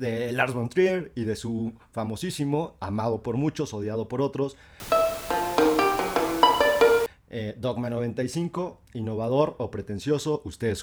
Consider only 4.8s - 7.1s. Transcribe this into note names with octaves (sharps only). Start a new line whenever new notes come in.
E5
F3
D#3
G4
F#3
E3
B5
D5
A#4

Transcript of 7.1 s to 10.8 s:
eh, Dogma 95, innovador o pretencioso, ustedes